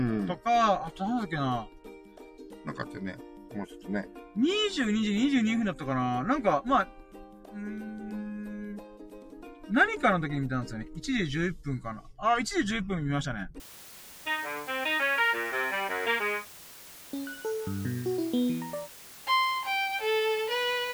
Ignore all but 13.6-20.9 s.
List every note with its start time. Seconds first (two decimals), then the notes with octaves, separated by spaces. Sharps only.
14.27 D#4
14.44 D3
14.68 C4
14.86 D#4
15.00 C#4
15.18 A#4
15.33 A#2
15.52 C3
15.71 G3
15.89 F#2
16.06 A#3
16.20 G#3
17.13 C#4
17.27 F#6
17.45 A4
17.67 G2
17.85 B2
18.06 F#4
18.18 E4
18.33 B3
18.49 E3
18.62 A#5
18.73 D5
19.27 C6
19.65 G5
20.01 A4
20.50 B4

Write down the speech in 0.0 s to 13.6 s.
ん。とか、あとなんだっけな、なんかあってね、もうちょっとね。22時22分だったかななんか、まあ、うーん、何かの時に見たんですよね？1時11分かな。あ、1時11分見ましたね。